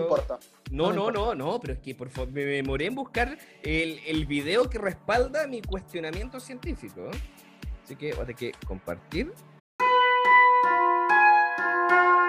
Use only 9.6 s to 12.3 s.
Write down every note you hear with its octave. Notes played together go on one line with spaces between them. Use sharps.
B4
B5
F4
G#5
F4
F4